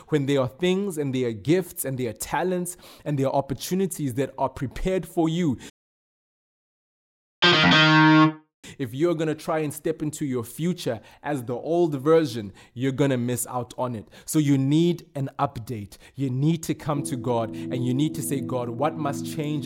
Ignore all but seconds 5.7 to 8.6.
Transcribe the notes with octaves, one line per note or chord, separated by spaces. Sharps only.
F3
D#3
F2
D#3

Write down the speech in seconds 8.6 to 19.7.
If you're going to try and step into your future as the old version, you're going to miss out on it. So you need an update. You need to come to God and you need to say, God, what must change